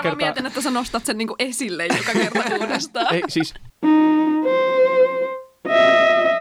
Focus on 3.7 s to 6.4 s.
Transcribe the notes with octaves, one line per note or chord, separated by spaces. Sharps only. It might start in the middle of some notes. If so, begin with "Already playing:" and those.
D#4
C5
D#5 E5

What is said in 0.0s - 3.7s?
mä kertaa... mietin, että sä nostat sen niin kuin esille joka kerta uudestaan. Ei, siis,